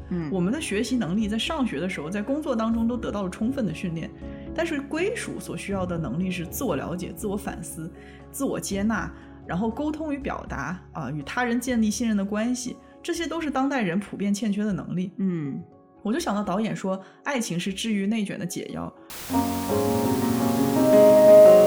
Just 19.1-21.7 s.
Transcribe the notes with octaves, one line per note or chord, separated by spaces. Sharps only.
F2
F#2 A#3
G#2 C#4 G#4 C5
A#2
C3 F#3
A#2
C3 A#3 C#4
C#3
C3 D#4
G#3
G#4 D#5
G#3
F#3 C4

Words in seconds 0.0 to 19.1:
嗯，我们的学习能力在上学的时候，在工作当中都得到了充分的训练。但是归属所需要的能力是自我了解、自我反思、自我接纳，然后沟通与表达啊，与他人建立信任的关系，这些都是当代人普遍欠缺的能力。嗯，我就想到导演说“爱情是治愈内卷的解药”，